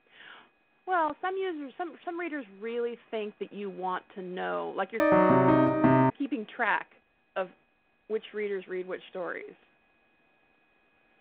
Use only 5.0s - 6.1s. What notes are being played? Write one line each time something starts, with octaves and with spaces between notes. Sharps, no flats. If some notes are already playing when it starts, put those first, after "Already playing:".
Already playing: D#4 D5
F#3
C3
D#4
D#4
C3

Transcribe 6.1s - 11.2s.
keeping track of which readers read which stories.